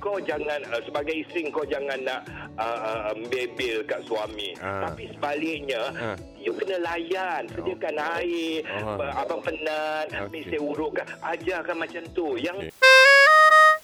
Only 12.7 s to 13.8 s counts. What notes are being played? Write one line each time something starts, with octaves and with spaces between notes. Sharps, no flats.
C5
C#5
D#5
D#5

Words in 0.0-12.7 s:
Kau jangan uh, Sebagai isteri Kau jangan nak uh, uh, Bebel kat suami Ah. Tapi sebaliknya Ah. You kena layan Sediakan air Oh. uh, Abang penat Okey. Mesti urutkan Ajarkan macam tu Yang Okey.